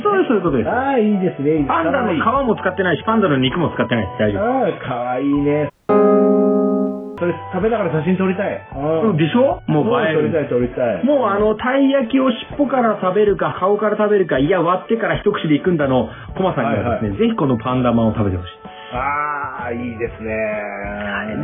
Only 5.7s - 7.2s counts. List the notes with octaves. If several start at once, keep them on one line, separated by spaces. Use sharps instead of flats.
G3 G#3 C4 G#4